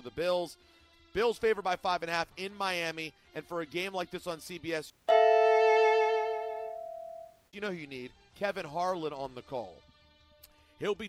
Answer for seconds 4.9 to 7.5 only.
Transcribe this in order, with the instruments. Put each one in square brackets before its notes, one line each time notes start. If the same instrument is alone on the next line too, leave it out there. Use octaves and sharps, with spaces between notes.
[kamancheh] A4 [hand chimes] E5 F5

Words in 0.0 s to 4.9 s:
are the Bills. Bills favored by five and a half in Miami. And for a game like this on CBS,